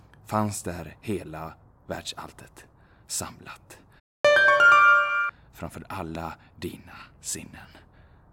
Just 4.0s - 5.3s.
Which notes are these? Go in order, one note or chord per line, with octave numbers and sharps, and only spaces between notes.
D5
G6
C#6
F6
D6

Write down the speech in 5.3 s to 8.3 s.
framför alla dina sinnen.